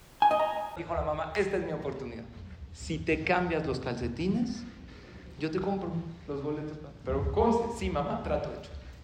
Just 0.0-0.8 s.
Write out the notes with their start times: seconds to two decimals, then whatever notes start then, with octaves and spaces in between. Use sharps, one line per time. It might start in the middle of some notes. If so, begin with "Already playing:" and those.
0.22 G#5
0.31 D#5
0.39 A#5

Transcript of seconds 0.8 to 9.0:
Dijo la mamá, esta es mi oportunidad. Si te cambias los calcetines, yo te compro los boletos. Pero conste, sí mamá, trato hecho.